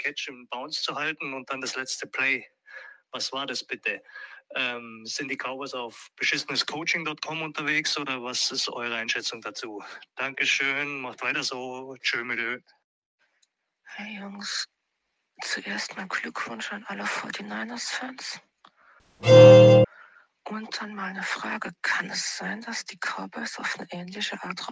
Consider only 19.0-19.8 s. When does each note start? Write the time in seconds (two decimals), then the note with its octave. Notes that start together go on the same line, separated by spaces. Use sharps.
19.24 A#2 D#3 G3 C5 F5